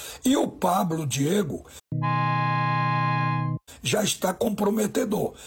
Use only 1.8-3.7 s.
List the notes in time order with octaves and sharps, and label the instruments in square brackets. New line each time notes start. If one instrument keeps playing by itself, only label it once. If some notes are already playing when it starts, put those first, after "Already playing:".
[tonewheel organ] B2 D#3
[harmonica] G#5 C6